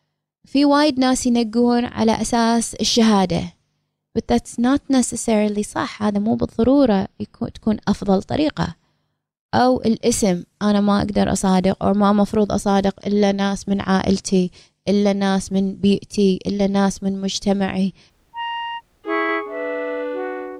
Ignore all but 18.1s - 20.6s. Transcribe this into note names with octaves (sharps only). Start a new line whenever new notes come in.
A#5
E4 G#4 C#6
D4 B4 E5
F#4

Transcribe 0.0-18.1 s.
في وايد ناس ينقون على أساس الشهادة but that's not necessarily صح. هذا مو بالضرورة يكون تكون أفضل طريقة. أو الاسم أنا ما أقدر أصادق أو ما مفروض أصادق إلا ناس من عائلتي إلا ناس من بيئتي إلا ناس من مجتمعي